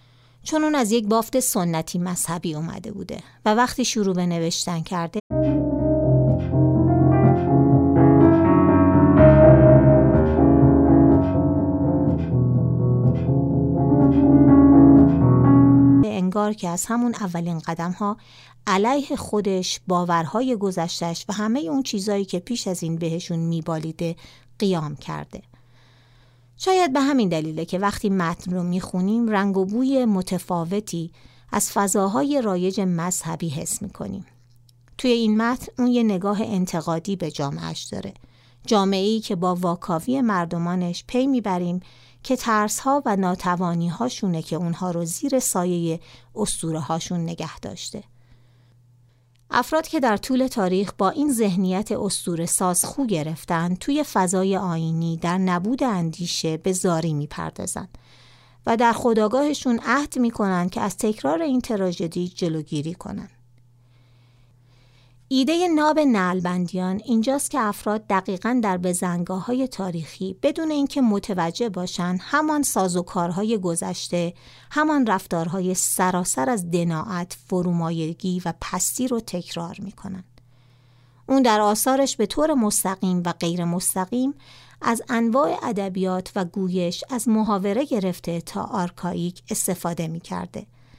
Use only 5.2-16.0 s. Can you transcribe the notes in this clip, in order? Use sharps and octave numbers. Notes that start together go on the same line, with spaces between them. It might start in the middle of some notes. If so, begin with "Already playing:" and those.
C2 D#4
D4
C3 F3
D4
C2 D#4
C3 F3
F2
C3 D#3
F2 E4
F4
C3 D#3 F#4
G4
F2 F4
C#3 E3
F2
C#3 E3
F#2 E4
D3 F#3
F#2
D3 F#3
C#2 D#4
C3 E3
C#2
C3 E3
D#2
C#3 E3
D#2
C#3 E3
F#2
D3 F3
F#2
D3 F3 C4
E2
B2 F#3
E2
B2 F#3
E2 C4
C#3 F3
E2
C#3 F3
D4
D#2 C#4
D4
C#3 E3
D4
D#2 C#4
C#3 E3
E2
B2 F#3
C#4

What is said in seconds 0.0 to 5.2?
چون اون از یک بافت سنتی مذهبی اومده بوده و وقتی شروع به نوشتن کرده